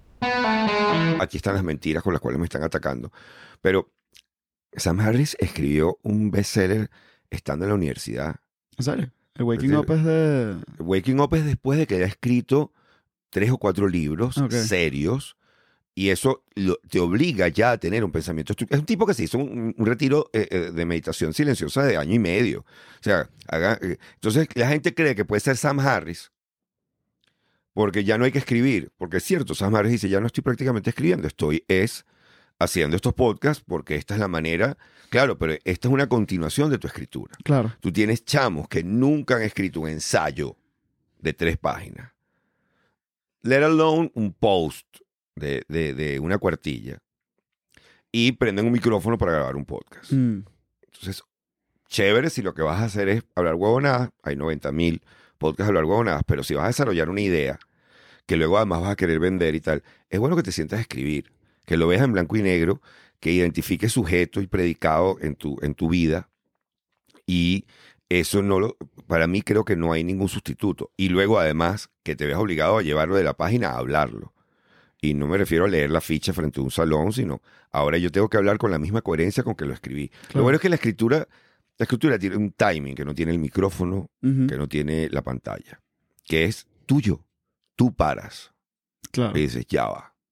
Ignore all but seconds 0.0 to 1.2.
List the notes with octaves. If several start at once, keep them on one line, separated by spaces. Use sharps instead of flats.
B3
A3
G#3
E3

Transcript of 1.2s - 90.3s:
aquí están las mentiras con las cuales me están atacando. Pero Sam Harris escribió un bestseller estando en la universidad. ¿En serio? El Waking. Up es de... Waking Up es después de que haya escrito tres o cuatro libros serios. Y eso lo- te obliga ya a tener un pensamiento. Es un tipo que se hizo un, un retiro eh, eh, de meditación silenciosa de año y medio. O sea, haga- eh, entonces la gente cree que puede ser Sam Harris porque ya no hay que escribir. Porque es cierto, Sam Harris dice, ya no estoy prácticamente escribiendo, estoy es haciendo estos podcasts porque esta es la manera, claro, pero esta es una continuación de tu escritura. Claro. Tú tienes chamos que nunca han escrito un ensayo de tres páginas. Let alone un post de, de- de una cuartilla. Y prenden un micrófono para grabar un podcast. Mm, Entonces, chévere si lo que vas a hacer es hablar huevonadas. Hay 90 mil podcasts de hablar huevonadas, pero si vas a desarrollar una idea que luego además vas a querer vender y tal, es bueno que te sientas a escribir, que lo veas en blanco y negro, que identifiques sujeto y predicado en tu, en tu vida. Y eso no lo, para mí creo que no hay ningún sustituto. Y luego además que te veas obligado a llevarlo de la página a hablarlo. Y no me refiero a leer la ficha frente a un salón, sino ahora yo tengo que hablar con la misma coherencia con que lo escribí. Lo bueno es que la escritura, la escritura tiene un timing que no tiene el micrófono, que no tiene la pantalla, que es tuyo. Tú paras Claro. y dices, ya va.